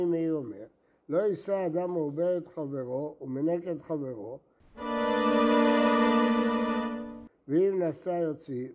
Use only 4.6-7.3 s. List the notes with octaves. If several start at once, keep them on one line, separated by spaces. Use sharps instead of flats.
A3 A#3 D4 B4 D5 D#5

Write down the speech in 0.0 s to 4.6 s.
מאיר אומר, לא יישא אדם מעוברת חברו ומנקת חברו,